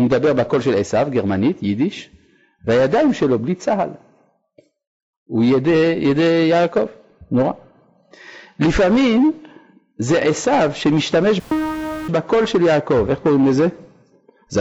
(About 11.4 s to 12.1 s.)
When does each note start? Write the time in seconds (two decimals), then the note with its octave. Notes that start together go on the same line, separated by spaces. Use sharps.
11.51 D#4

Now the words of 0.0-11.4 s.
מדבר בקול של עשיו, גרמנית, יידיש, והידיים שלו בלי צהל. הוא ידי, ידי יעקב. נורא. לפעמים זה עשיו שמשתמש